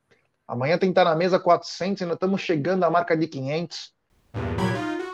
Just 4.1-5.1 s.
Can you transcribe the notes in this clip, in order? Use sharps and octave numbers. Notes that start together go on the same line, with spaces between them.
E2 G2 A#2
C2 A#2 F#3 G4 B5 G#6
D#4 F4
F#4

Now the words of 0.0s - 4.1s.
Amanhã tem tá na mesa 400 e nós estamos chegando à marca de 500.